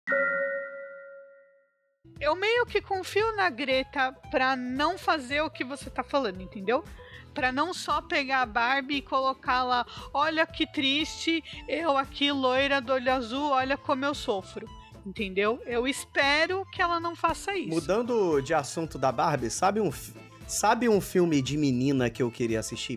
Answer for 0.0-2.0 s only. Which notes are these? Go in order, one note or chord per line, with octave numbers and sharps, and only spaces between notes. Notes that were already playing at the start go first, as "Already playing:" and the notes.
C#5 F6 F#6 A#6 B6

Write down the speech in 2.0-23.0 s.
Eu meio que confio na Greta pra não fazer o que você tá falando, entendeu? Pra não só pegar a Barbie e colocar lá, olha que triste, eu aqui loira do olho azul, olha como eu sofro. Entendeu? Eu espero que ela não faça isso. Mudando de assunto da Barbie, sabe um, sabe um filme de menina que eu queria assistir?